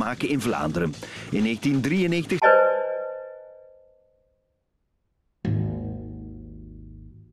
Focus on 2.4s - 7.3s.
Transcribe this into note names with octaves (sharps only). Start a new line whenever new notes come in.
B4 C5 D5 D#5 G#5 A5
G#1 D#2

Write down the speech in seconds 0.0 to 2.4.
maken in Vlaanderen. In 1993